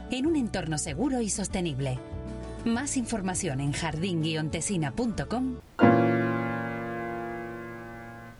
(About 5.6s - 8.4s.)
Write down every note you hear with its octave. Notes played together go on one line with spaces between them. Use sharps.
A#2 E3 C#4 F4 B4 F6